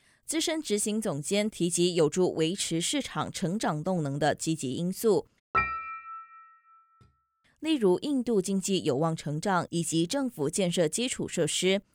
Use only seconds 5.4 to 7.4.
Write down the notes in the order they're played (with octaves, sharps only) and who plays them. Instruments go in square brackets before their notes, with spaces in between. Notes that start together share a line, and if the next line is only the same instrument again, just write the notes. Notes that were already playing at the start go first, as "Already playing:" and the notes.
[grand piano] E6 A#6 D7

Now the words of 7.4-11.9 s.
例如印度经济有望成长以及政府建设基础设施。